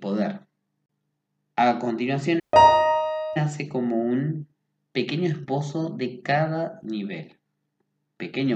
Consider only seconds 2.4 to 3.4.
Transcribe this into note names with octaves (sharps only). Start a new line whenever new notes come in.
D#5 A#5